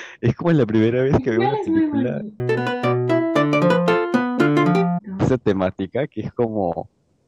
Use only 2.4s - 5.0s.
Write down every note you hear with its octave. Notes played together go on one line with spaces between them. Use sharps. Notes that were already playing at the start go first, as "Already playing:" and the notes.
Already playing: B2
A4
B3
B4
B2 D5
E4 E5
D3 D5
D5
F3
B4
F4 A4
B3
D3 F4
F4
F3
G4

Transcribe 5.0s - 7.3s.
esa temática que es como